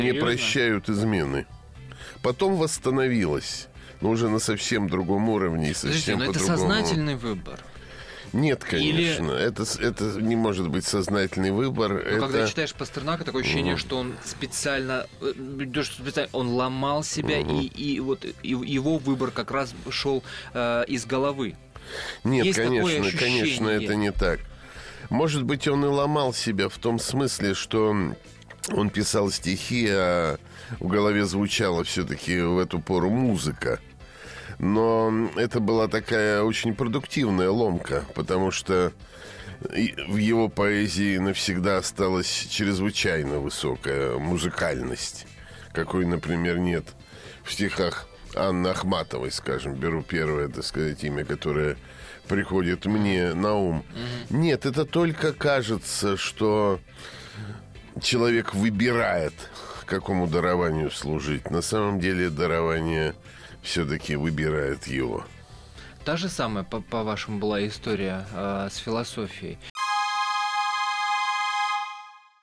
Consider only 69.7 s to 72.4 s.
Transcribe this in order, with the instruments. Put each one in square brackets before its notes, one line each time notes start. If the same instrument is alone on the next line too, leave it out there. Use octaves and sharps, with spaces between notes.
[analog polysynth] G#5 C6 D#6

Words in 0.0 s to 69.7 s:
не прощают измены. Потом восстановилась. Но уже на совсем другом уровне и совсем Подождите, но это сознательный выбор. Нет, конечно. Или... Это, это не может быть сознательный выбор. Но это... Когда читаешь Пастернака, такое ощущение, угу. что он специально, э, специально он ломал себя, угу. и, и вот и его выбор как раз шел э, из головы. Нет, Есть конечно, конечно, это не так. Может быть, он и ломал себя в том смысле, что он писал стихи, а в голове звучала все-таки в эту пору музыка. Но это была такая очень продуктивная ломка, потому что в его поэзии навсегда осталась чрезвычайно высокая музыкальность, какой, например, нет в стихах Анны Ахматовой, скажем, беру первое, так сказать, имя, которое приходит мне на ум. Нет, это только кажется, что человек выбирает, какому дарованию служить. На самом деле дарование все-таки выбирает его. Та же самая, по- по-вашему, была история э, с философией.